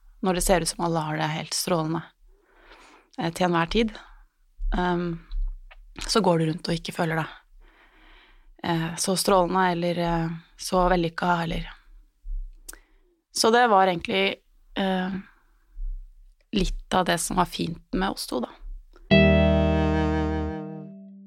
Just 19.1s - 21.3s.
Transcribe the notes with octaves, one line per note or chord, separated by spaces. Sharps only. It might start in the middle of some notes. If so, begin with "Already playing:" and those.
D#2 D#3 G3 E5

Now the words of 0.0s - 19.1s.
når det ser ut som alle har det helt strålende eh, til enhver tid, um, så går du rundt og ikke føler deg eh, så strålende eller eh, så vellykka eller Så det var egentlig eh, litt av det som var fint med oss to, da.